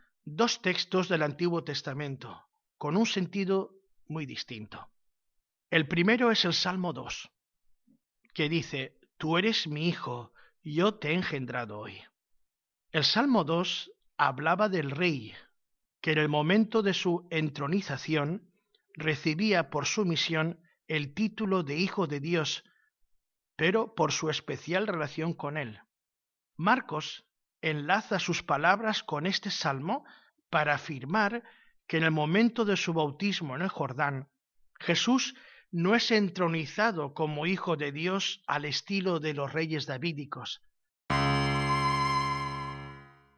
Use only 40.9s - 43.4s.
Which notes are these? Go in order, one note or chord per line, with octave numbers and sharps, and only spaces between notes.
C#2 C6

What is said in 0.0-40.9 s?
dos textos del Antiguo Testamento, con un sentido muy distinto. El primero es el Salmo 2, que dice, Tú eres mi Hijo, yo te he engendrado hoy. El Salmo 2 hablaba del rey, que en el momento de su entronización recibía por su misión el título de Hijo de Dios, pero por su especial relación con él. Marcos enlaza sus palabras con este salmo para afirmar que en el momento de su bautismo en el Jordán, Jesús no es entronizado como Hijo de Dios al estilo de los reyes davídicos,